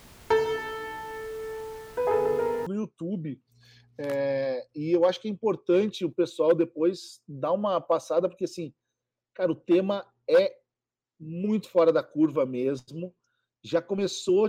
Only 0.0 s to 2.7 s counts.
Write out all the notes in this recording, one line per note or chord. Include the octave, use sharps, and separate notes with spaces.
A4
B4
G#4
A4
A4
A#4